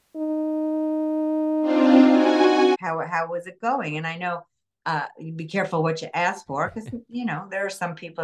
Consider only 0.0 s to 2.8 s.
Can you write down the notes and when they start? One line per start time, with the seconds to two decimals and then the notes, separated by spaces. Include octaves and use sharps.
0.17 D#4
1.61 C4 D4 F4
2.10 F#4 G#5